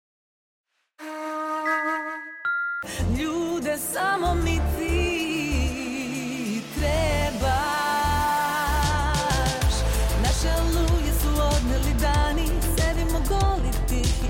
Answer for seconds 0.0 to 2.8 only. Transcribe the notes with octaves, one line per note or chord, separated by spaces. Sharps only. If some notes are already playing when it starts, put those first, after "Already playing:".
D#4
G#6 B6
F6